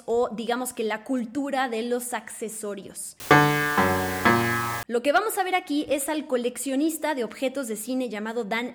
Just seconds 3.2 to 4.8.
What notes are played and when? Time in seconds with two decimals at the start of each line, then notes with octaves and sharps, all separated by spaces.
3.31 D3
3.78 F#2
4.25 A#2